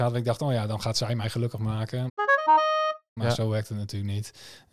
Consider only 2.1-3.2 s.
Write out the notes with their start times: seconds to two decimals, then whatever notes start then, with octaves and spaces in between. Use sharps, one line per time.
2.18 G#4
2.28 C#5
2.38 D#5
2.47 D#4
2.57 D#5